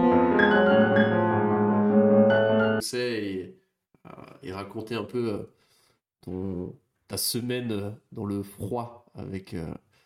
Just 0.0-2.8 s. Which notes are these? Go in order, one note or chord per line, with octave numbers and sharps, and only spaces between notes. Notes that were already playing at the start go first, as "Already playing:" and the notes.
Already playing: F3 B3
F2
G#3
G#6
F#3 F#6
A2 F6
F#6
A2
G#6
F3
G#2
G#2
G#3
A2
A2
A3 F#6
A3
F6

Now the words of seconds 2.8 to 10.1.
c'est et, et, raconter un peu ton, ta semaine dans le froid avec.